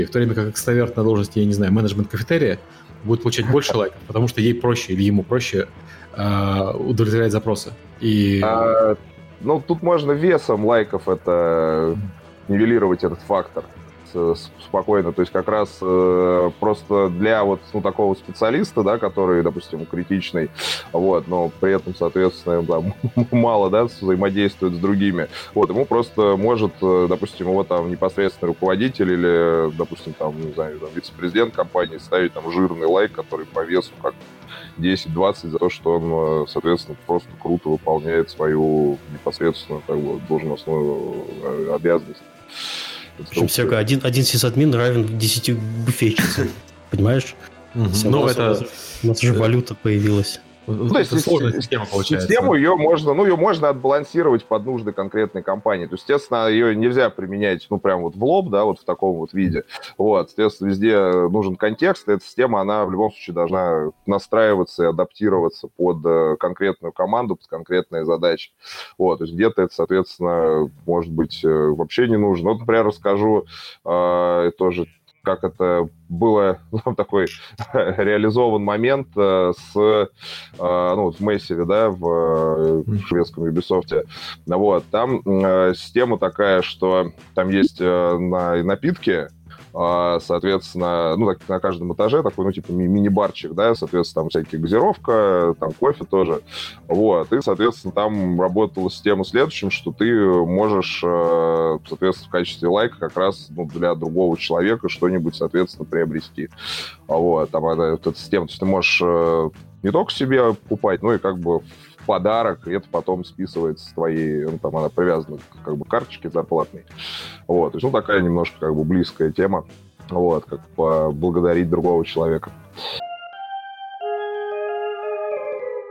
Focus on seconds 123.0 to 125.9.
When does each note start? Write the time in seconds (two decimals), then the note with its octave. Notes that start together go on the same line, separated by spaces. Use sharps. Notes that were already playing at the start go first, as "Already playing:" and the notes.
Already playing: F5
123.33 G5
124.00 G#4 F5
124.18 G#5
124.34 G5
124.52 D#5
124.69 F5
125.03 D#5
125.31 D5
125.37 C5
125.45 D5
125.52 C5
125.60 B4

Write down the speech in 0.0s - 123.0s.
В то время как экстраверт на должности, я не знаю, менеджмент кафетерия, будет получать больше лайков, потому что ей проще или ему проще э, удовлетворять запросы. И... А, ну, тут можно весом лайков это нивелировать этот фактор спокойно. То есть как раз э, просто для вот ну, такого специалиста, да, который, допустим, критичный, вот, но при этом, соответственно, да, мало, да, взаимодействует с другими. Вот, ему просто может, э, допустим, его там непосредственный руководитель или, допустим, там, не знаю, там, вице-президент компании ставить там жирный лайк, который по весу как 10-20 за то, что он, э, соответственно, просто круто выполняет свою непосредственно как бы, должностную э, обязанность. В общем, всякое один, один сисадмин равен 10 буфетчицам. Понимаешь? Ну, это... У нас уже валюта появилась. Ну, то есть сложная система получается. Систему ее можно, ну, ее можно отбалансировать под нужды конкретной компании. То есть, естественно, ее нельзя применять, ну, прям вот в лоб, да, вот в таком вот виде. Вот, естественно, везде нужен контекст, и эта система, она в любом случае должна настраиваться и адаптироваться под э, конкретную команду, под конкретные задачи. Вот, то есть где-то это, соответственно, может быть, э, вообще не нужно. Вот, например, расскажу э, тоже как это было ну, такой реализован момент э, с э, ну, в Massive, да, в э, шведском Ubisoft. Вот, там система такая, что там есть на напитки, соответственно, ну, так, на каждом этаже такой, ну, типа мини-барчик, да, соответственно, там всякие газировка, там кофе тоже, вот, и, соответственно, там работала система следующим, что ты можешь, э, соответственно, в качестве лайка как раз ну, для другого человека что-нибудь, соответственно, приобрести, вот, там вот эта система, то есть ты можешь э, не только себе покупать, но и как бы подарок, и это потом списывается с твоей, ну, там она привязана как бы к карточке зарплатной. Вот, то есть, ну, такая немножко как бы близкая тема, вот, как поблагодарить другого человека.